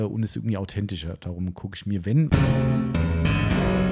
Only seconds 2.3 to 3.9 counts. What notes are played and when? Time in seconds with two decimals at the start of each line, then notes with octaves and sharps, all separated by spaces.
2.32 D2 C3 A3
2.94 E2
3.25 A1 G#2 D3
3.49 F#1 B1 G2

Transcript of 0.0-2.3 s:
und ist irgendwie authentischer. Darum gucke ich mir, wenn